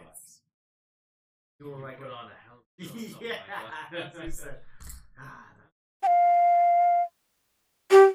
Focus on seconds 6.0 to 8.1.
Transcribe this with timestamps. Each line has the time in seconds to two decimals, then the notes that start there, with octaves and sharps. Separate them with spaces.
6.03 G5
6.07 F5
7.91 G4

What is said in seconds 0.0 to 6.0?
no Nice. You were right. Put on a helmet. yeah. God,